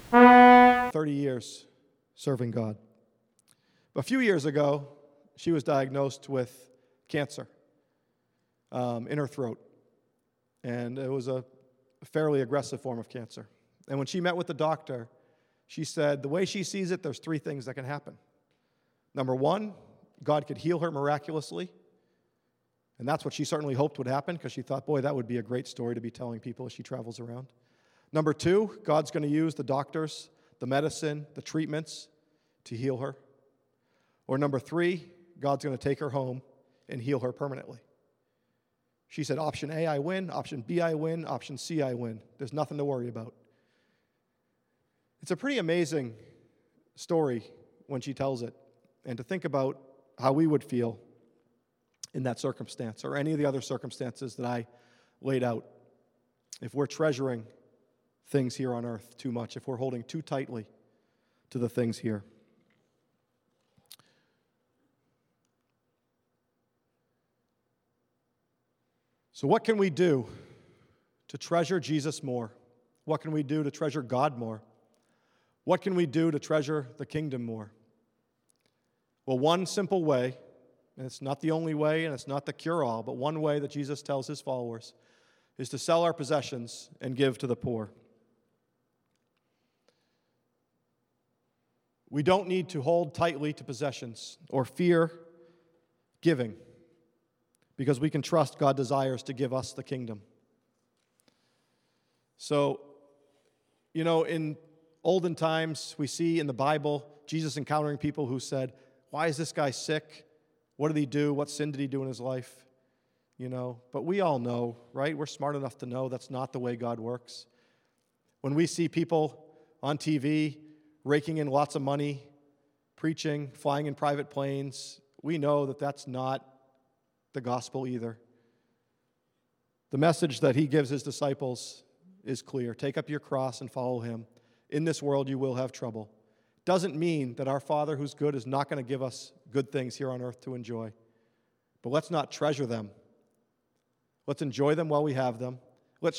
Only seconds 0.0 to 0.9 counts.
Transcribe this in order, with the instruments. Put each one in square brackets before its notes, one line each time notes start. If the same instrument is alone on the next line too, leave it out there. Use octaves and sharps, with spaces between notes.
[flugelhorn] B3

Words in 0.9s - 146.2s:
30 years serving God. A few years ago, she was diagnosed with cancer um, in her throat. And it was a fairly aggressive form of cancer. And when she met with the doctor, she said the way she sees it, there's three things that can happen. Number one, God could heal her miraculously. And that's what she certainly hoped would happen because she thought, boy, that would be a great story to be telling people as she travels around. Number two, God's going to use the doctors, the medicine, the treatments to heal her. Or number three, God's going to take her home and heal her permanently. She said, Option A, I win. Option B, I win. Option C, I win. There's nothing to worry about. It's a pretty amazing story when she tells it. and to think about how we would feel in that circumstance or any of the other circumstances that I laid out. If we're treasuring things here on earth too much, if we're holding too tightly to the things here. So, what can we do to treasure Jesus more? What can we do to treasure God more? What can we do to treasure the kingdom more? Well, one simple way, and it's not the only way and it's not the cure all, but one way that Jesus tells his followers is to sell our possessions and give to the poor. We don't need to hold tightly to possessions or fear giving because we can trust God desires to give us the kingdom. So, you know, in olden times, we see in the Bible Jesus encountering people who said, Why is this guy sick? What did he do? What sin did he do in his life? You know, but we all know, right? We're smart enough to know that's not the way God works. When we see people on TV raking in lots of money, preaching, flying in private planes, we know that that's not the gospel either. The message that he gives his disciples is clear take up your cross and follow him. In this world, you will have trouble. Doesn't mean that our Father who's good is not going to give us good things here on earth to enjoy. But let's not treasure them. Let's enjoy them while we have them. Let's